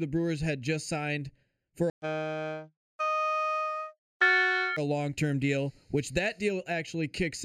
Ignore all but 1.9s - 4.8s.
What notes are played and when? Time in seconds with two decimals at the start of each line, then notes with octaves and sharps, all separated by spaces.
2.03 D#3
3.00 D#5
4.21 F#4 F6 A6 C#7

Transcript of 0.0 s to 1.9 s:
the Brewers had just signed for